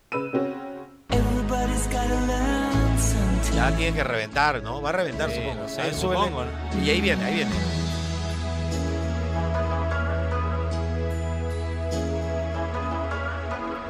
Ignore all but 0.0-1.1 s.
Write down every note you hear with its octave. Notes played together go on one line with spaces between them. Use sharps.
C#3 B4 E6 D#7
C#3 C4 C#4 F#4